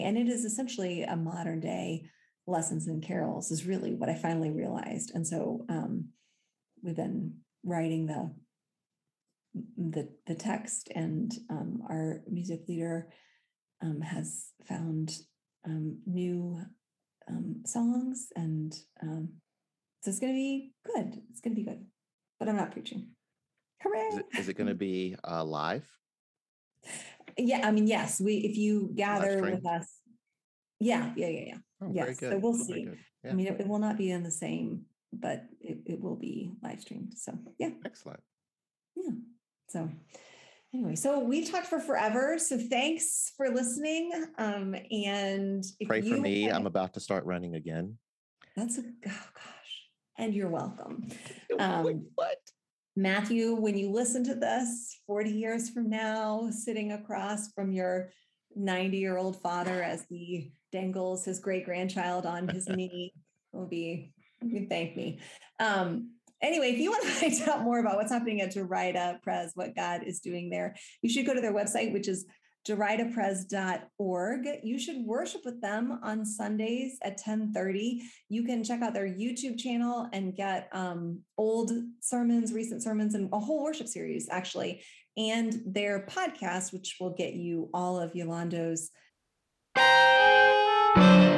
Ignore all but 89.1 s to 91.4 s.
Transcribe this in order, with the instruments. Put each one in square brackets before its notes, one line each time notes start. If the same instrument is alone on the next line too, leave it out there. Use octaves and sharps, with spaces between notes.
[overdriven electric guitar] C5 [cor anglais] G5 [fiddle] A#5
[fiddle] G#4
[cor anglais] A4
[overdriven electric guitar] D3 B4 [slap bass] F#3 [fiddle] D4 C5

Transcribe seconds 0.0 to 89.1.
And it is essentially a modern day lessons and carols, is really what I finally realized. And so um, we've been writing the the the text, and um, our music leader um, has found um, new um, songs, and so it's going to be good. It's going to be good, but I'm not preaching. Hooray! Is it, is it going to be uh, live? Yeah, I mean, yes. We if you gather with us, yeah, yeah, yeah, yeah. Oh, yes, so we'll see. Yeah. I mean, it, it, will not be in the same, but it, it will be live streamed. So yeah, excellent. Yeah. So anyway, so we've talked for forever. So thanks for listening. Um, and if you pray for me. I'm about to start running again. That's a oh gosh. And you're welcome. Um, what? Matthew, when you listen to this 40 years from now, sitting across from your 90 year old father as he dangles his great grandchild on his knee, will be, you thank me. Um, anyway, if you want to find out more about what's happening at Derita Pres, what God is doing there, you should go to their website, which is deritapres.org. You should worship with them on Sundays at 1030. You can check out their YouTube channel and get um, old sermons, recent sermons, and a whole worship series, actually, and their podcast, which will get you all of Yolando's